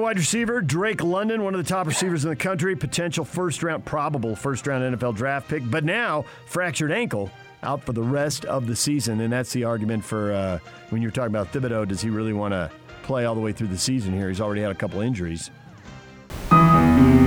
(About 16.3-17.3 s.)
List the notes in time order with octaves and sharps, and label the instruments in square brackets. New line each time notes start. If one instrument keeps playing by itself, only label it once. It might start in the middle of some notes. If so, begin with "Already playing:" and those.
[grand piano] E3 D#6
E2
C3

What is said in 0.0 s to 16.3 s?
wide receiver Drake London, one of the top receivers in the country, potential first round, probable first round NFL draft pick, but now fractured ankle out for the rest of the season. And that's the argument for uh, when you're talking about Thibodeaux. Does he really want to play all the way through the season here? He's already had a couple injuries.